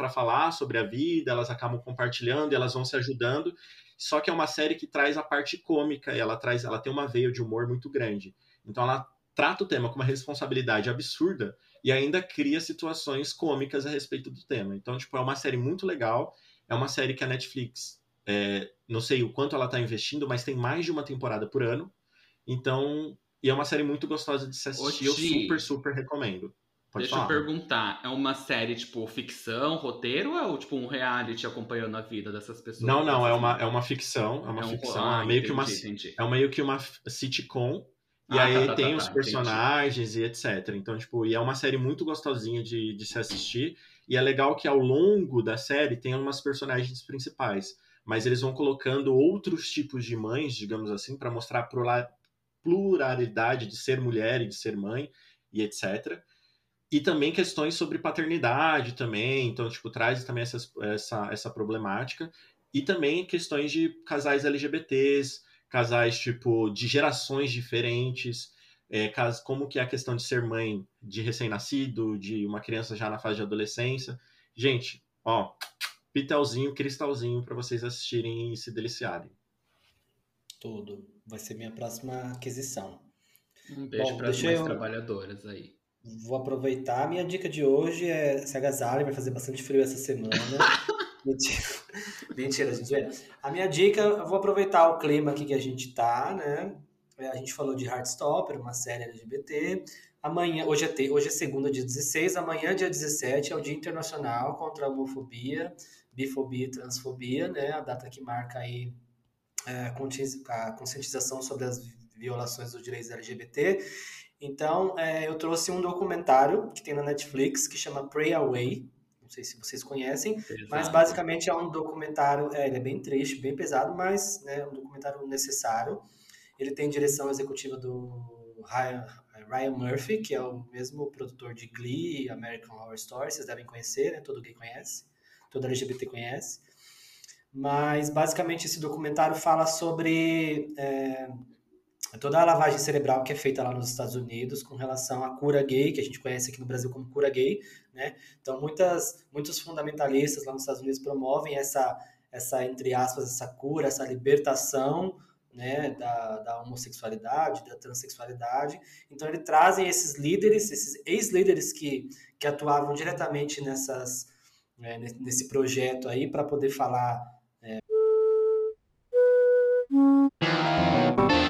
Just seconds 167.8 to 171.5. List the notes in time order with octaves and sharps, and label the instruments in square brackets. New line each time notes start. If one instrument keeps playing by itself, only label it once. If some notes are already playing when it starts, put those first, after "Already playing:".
[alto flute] A4
B4
C#4
[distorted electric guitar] D#2 [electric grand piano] E3 F3
[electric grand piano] D#4 E4 F5
[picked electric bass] F2
[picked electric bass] B2 [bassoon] F#3
[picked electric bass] G#1 B2 [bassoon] G3 [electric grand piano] C#6 E6
[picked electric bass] E2 D4 [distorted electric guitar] D#3 A4 [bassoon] F3